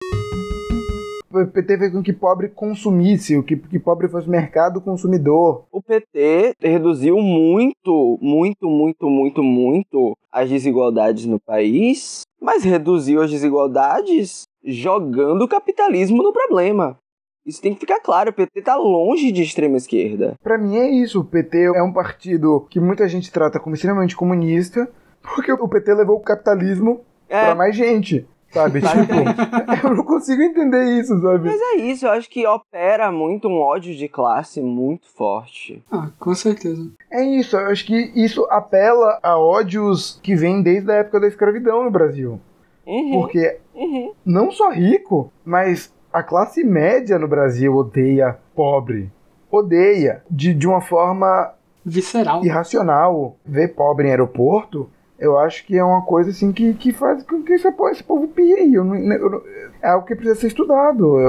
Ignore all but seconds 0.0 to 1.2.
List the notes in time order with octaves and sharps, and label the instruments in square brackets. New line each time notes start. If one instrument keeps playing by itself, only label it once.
[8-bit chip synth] F#4
[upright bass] G#2 [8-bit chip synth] G#4
[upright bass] F#3
G#3
A#3
G#3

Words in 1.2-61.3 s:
O PT fez com que pobre consumisse, o que, que pobre fosse mercado consumidor. O PT reduziu muito, muito, muito, muito, muito as desigualdades no país, mas reduziu as desigualdades jogando o capitalismo no problema. Isso tem que ficar claro, o PT tá longe de extrema esquerda. Pra mim é isso, o PT é um partido que muita gente trata como extremamente comunista, porque o PT levou o capitalismo É, pra mais gente, sabe? tipo, eu não consigo entender isso, sabe? mas é isso, eu acho que opera muito um ódio de classe muito forte. Ah, com certeza. É isso, eu acho que isso apela a ódios que vêm desde a época da escravidão no Brasil. Uhum, Porque uhum. não só rico, mas a classe média no Brasil odeia pobre. Odeia. De, de uma forma Visceral. irracional. Ver pobre em aeroporto, eu acho que é uma coisa assim que, que faz com que esse, esse povo pire. Eu não- eu não- é algo que precisa ser estudado.